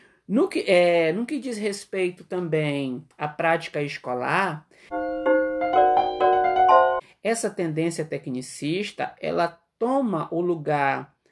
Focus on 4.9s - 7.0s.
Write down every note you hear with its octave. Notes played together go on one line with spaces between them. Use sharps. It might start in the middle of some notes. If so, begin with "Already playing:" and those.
Already playing: D#4 G4 C5 F5
D#4 G4 C5
F5
F#4 A#4 D5 F#5
G5
F#4 A#4 D5 F#5
F#5
F5
F#5
C5 E5 A5 C6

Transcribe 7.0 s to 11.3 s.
essa tendência tecnicista, ela toma o lugar